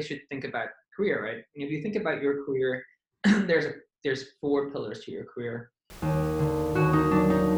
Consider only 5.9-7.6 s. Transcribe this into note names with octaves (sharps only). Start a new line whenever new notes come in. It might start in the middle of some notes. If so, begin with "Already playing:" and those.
D#2
D3
D#2 F#4
D#4
F#3 D4
D#4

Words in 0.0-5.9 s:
should think about career. Right? And if you think about your career, there's a there's four pillars to your career,